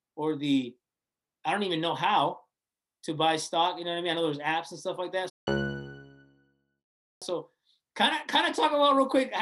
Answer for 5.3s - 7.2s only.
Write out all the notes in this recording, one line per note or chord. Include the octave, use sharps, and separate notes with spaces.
C#2 F#6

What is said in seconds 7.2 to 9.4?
So kind of, kind of talk about real quick.